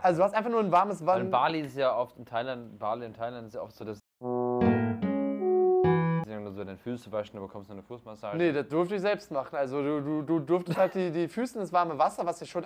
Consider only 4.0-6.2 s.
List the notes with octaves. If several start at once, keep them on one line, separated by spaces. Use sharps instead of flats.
B2
A2 A#3
G#3 C#4
F#4
E3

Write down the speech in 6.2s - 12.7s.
sie dann nur so deine Füße waschen, dann bekommst du eine Fußmassage. Nee, das durfte ich selbst machen. Also du, du, du durftest halt die, die Füße ins warme Wasser, was ja schon